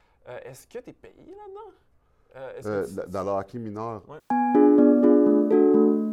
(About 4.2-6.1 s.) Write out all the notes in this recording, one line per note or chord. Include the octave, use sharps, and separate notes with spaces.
B3 G#5
D4 F4 G#4
B3 D5
D4 F4 G#4
A3
D4 F#4 A4
A3